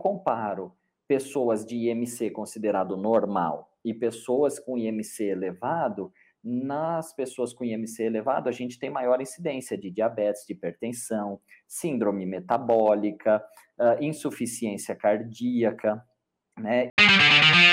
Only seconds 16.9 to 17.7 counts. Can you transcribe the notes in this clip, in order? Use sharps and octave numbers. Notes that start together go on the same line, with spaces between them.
G#3
G3
D3
D3
D#3
F3